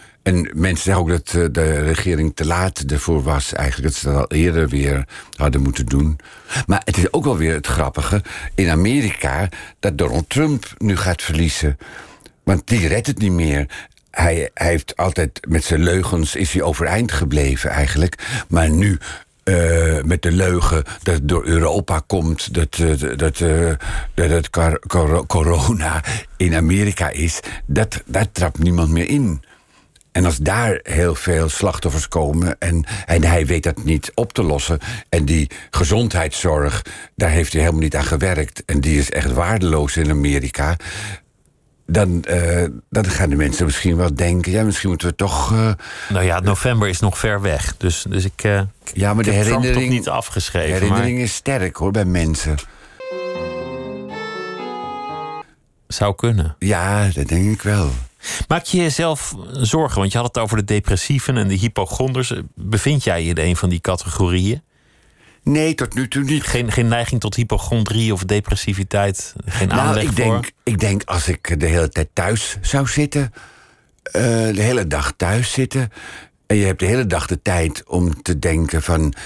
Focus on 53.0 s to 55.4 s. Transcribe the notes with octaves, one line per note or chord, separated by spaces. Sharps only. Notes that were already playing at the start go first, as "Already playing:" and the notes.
Already playing: C5
F#3
E2
C3
G#3
D#3 A4
F#3
B3 G#4
C#3
D#3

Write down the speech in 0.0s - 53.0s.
En mensen zeggen ook dat eh, de regering te laat ervoor was. Eigenlijk dat ze dat al eerder weer hadden moeten doen. Maar het is ook wel weer het grappige in Amerika dat Donald Trump nu gaat verliezen. Want die redt het niet meer. Hij, hij heeft altijd met zijn leugens is hij overeind gebleven eigenlijk. Maar nu uh, met de leugen dat het door Europa komt, dat, uh, dat, uh, dat het corona in Amerika is, dat, daar trapt niemand meer in. En als daar heel veel slachtoffers komen en, en hij weet dat niet op te lossen. En die gezondheidszorg, daar heeft hij helemaal niet aan gewerkt. En die is echt waardeloos in Amerika. Dan, uh, dan gaan de mensen misschien wel denken: ja, misschien moeten we toch. Uh, nou ja, november is nog ver weg. Dus, dus ik. Uh, ja, maar de herinnering. niet afgeschreven. De herinnering is sterk hoor bij mensen.